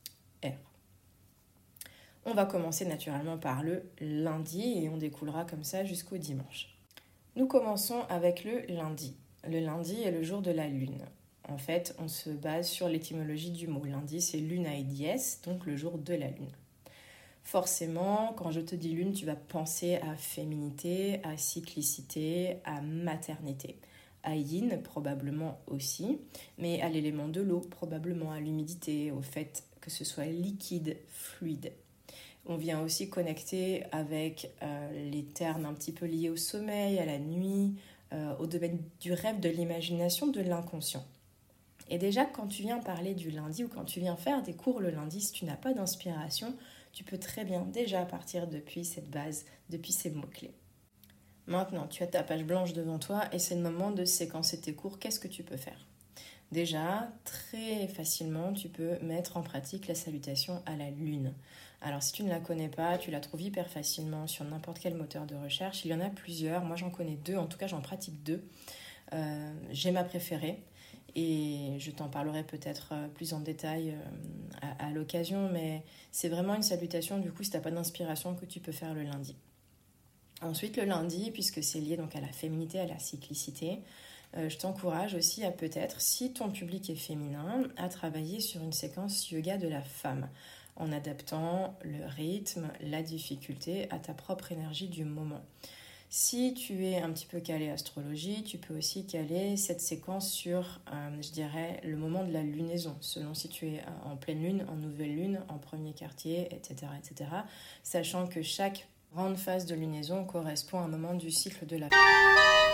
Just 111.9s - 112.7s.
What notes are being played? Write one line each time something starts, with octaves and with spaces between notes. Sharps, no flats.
G4 A#5
A5
D#5 B5